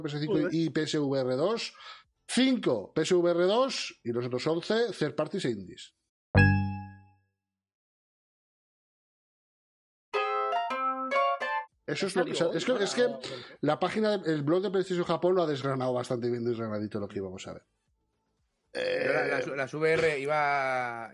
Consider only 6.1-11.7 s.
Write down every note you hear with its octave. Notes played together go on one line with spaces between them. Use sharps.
G1 G2 G#5 E7
G#4 C5 E5 G5
F5 A#5
C4
C#5 D5 F5 C#6
C5 D5 A5